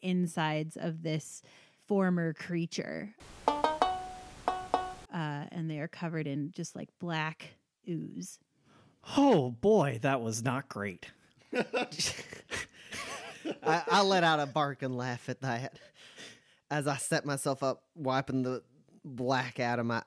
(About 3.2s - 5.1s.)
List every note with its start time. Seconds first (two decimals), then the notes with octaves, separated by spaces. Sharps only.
3.48 D4
3.64 D#4
3.82 F#4
4.48 F#4
4.74 F#4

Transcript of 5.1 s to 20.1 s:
Uh and they are covered in just like black ooze. Oh boy, that was not great. I, I let out a bark and laugh at that as I set myself up, wiping the black out of my